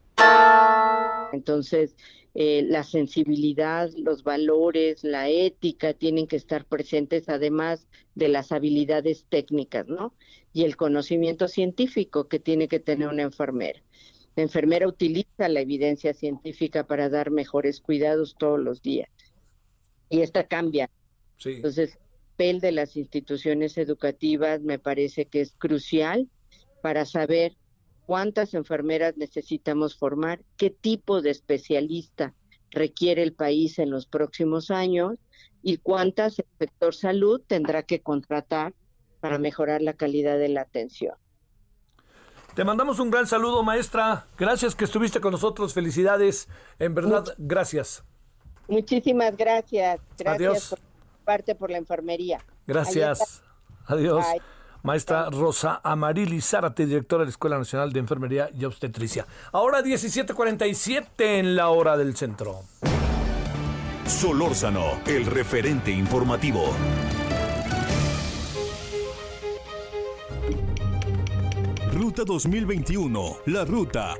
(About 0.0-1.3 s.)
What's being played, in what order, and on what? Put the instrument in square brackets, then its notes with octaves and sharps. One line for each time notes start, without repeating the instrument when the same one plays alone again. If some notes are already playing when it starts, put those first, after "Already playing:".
[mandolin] A3 A#3 E5 A5